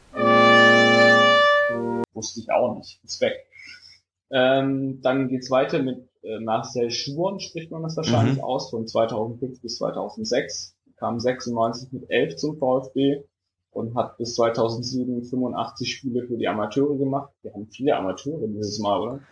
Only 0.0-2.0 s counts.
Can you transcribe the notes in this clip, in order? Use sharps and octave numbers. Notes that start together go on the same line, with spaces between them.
A#2 G#3 C4 D5
A#2 G3 A#3 A#4